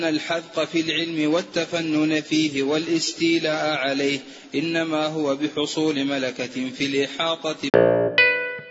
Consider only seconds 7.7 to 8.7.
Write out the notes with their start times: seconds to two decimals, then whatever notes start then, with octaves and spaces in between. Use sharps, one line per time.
7.74 A#1
8.18 B4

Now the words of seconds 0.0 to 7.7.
الحذق في العلم والتفنن فيه والاستيلاء عليه إنما هو بحصول ملكة في الإحاطة